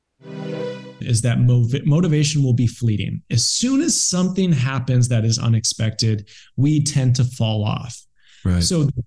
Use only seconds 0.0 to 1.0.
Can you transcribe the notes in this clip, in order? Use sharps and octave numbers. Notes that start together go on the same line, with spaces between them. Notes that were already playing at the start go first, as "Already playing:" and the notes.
C3 D#3 G3 B4